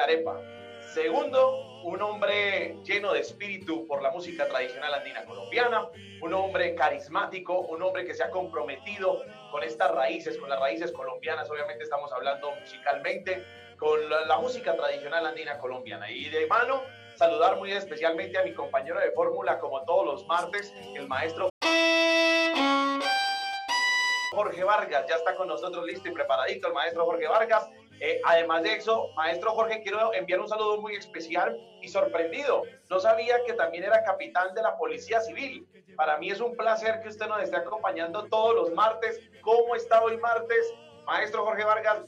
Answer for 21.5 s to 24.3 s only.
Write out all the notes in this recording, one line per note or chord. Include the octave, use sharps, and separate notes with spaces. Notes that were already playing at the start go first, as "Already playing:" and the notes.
E4
C#4
G5
B5